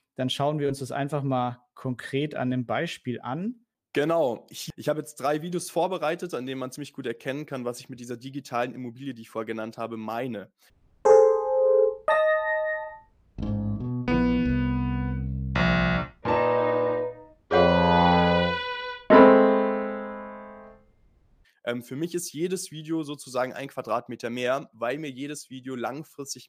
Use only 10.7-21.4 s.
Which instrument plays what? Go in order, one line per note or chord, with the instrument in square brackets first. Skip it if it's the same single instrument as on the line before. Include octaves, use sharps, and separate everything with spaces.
[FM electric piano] G#4 A4 C5
D#5 A5 A#6
[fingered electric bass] A1 G#2
B2
[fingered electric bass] A#1 D#3 E3 [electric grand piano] B3
[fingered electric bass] C2
[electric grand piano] A#1
[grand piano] A#2 A5 [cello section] D#4 [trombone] B4
[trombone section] F2 [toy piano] G#4 C#5 F#5 [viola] B4
[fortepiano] G#3 A3 C4 B5